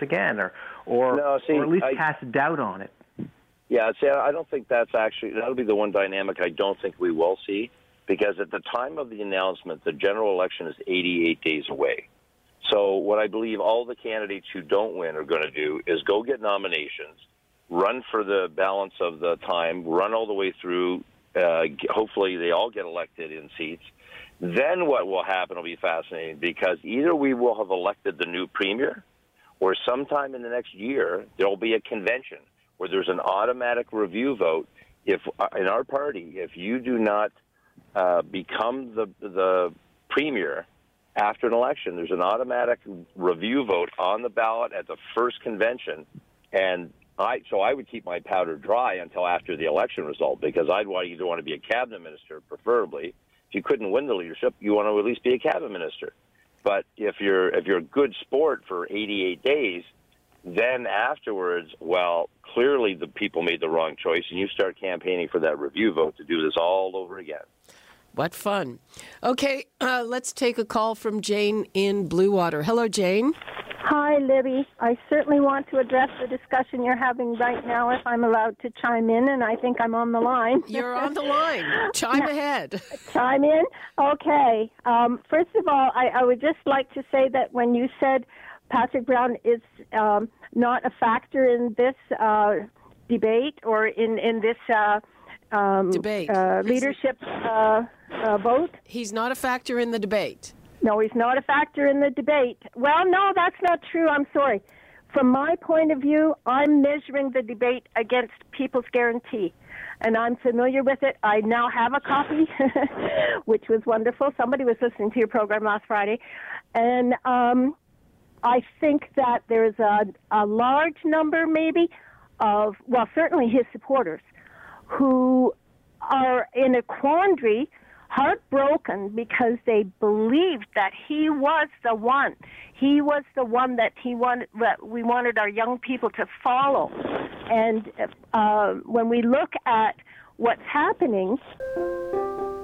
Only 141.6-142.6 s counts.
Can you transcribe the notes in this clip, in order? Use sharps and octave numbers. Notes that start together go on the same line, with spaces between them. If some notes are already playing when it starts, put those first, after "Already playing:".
Already playing: C5
F4
G4
G4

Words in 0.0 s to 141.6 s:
again, or or, no, see, or at least I, cast doubt on it. Yeah, see, I don't think that's actually that'll be the one dynamic I don't think we will see because at the time of the announcement, the general election is 88 days away. So what I believe all the candidates who don't win are going to do is go get nominations run for the balance of the time, run all the way through. Uh, hopefully, they all get elected in seats. Then what will happen will be fascinating because either we will have elected the new premier, or sometime in the next year there will be a convention where there's an automatic review vote. If uh, in our party, if you do not uh, become the the premier after an election, there's an automatic review vote on the ballot at the first convention, and I so I would keep my powder dry until after the election result because I'd want either want to be a cabinet minister, preferably. If you couldn't win the leadership, you want to at least be a cabinet minister. But if you're if you're a good sport for 88 days, then afterwards, well, clearly the people made the wrong choice, and you start campaigning for that review vote to do this all over again. What fun. Okay, uh, let's take a call from Jane in Bluewater. Hello, Jane. Hi, Libby. I certainly want to address the discussion you're having right now if I'm allowed to chime in, and I think I'm on the line. You're on the line. Chime ahead. Chime in? Okay. Um, first of all, I, I, would just like to say that when you said Patrick Brown is um, not a factor in this uh, debate or in, in this uh, um, debate uh, leadership uh, uh, vote, he's not a factor in the debate. No, he's not a factor in the debate. Well, no, that's not true. I'm sorry. From my point of view, I'm measuring the debate against People's Guarantee, and I'm familiar with it. I now have a copy, which was wonderful. Somebody was listening to your program last Friday, and um, I think that there's a, a large number, maybe, of, well, certainly his supporters, who are in a quandary heartbroken because they believed that he was the one. He was the one that he wanted. That we wanted our young people to follow. And uh, when we look at what's happening,